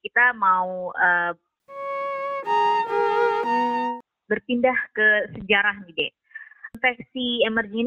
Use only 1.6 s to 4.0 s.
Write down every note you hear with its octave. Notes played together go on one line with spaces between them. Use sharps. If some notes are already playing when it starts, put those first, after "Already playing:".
C#5
G#4 A#5
G#4 A#4
B3 A#5